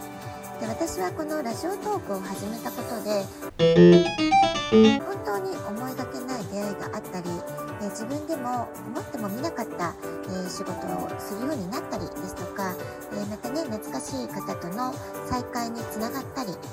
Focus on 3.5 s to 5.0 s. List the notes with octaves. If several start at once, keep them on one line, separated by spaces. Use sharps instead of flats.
E3
F2
E4
G#5
D#4
G5
E4
D4
A2
C#4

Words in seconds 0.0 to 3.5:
で私はこのラジオトークを始めたことで